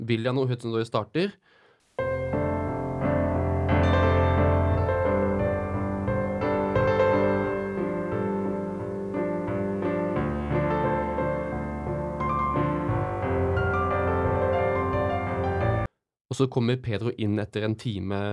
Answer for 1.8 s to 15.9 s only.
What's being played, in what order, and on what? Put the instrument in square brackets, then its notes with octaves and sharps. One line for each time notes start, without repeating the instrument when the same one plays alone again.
[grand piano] F1 C5
F2 D3 A3 D4 A4
F1
F2 D3 A3 D4
F1
F2 D3 A3 D4
D5
C5
F1 A4
F2 D3 A3 D4
G1
A4
C5
G2 G3 D4 C5
C5
G1 D5
G2 G3 D4
G1 C5
G2 G3 D4 A4
G1 C5
A4
C5
G2 G3 D4
G2
F3 D4
G2 A4
F3 D4
G2
F3 D4
G2
F3 D4
D2
D3 F3 D4
A4
D2 C5
D3 F3 D4 C5
D2
D3 F3 D4
D2 C6
D6
C6
D3 F3 D4
G1
F2 C3
G1 F6
D6
F2 C3 D5
A4
G1 C5
D5
C5
F5
F2 C3 D5
C6
G1 D5
F5
F2 C3
G5
A1 D5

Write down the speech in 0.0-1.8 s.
William og Hudson Doy starter.